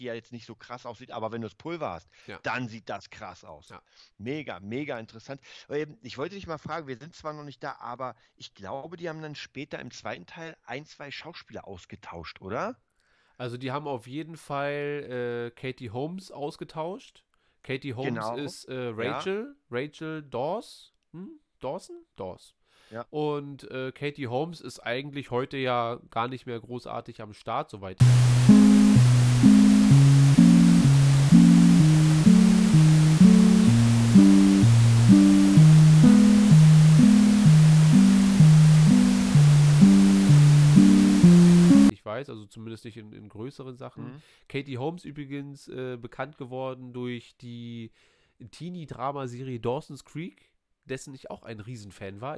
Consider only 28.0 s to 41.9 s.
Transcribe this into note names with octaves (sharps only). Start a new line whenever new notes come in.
B2
G#3 C4
B2
G#3 C4
C#3
F3 A#3 C#4
C#3
F3 A#3 C#4
D#3
F#3 A3
D#3
F#3 A3
A#2
G3 B3 D4
A#2
G3 B3 D4
D#3
G#3 B3
D#3
G#3 B3
D#3
G3 B3
D#3
G3 B3
D3
G3 A#3 D4
D3
G3 A#3 D4
F3
G#3 C#4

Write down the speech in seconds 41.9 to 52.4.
ich weiß, also zumindest nicht in, in größeren Sachen. Mhm. Katie Holmes übrigens äh, bekannt geworden durch die Teenie-Drama-Serie Dawson's Creek, dessen ich auch ein Riesenfan war.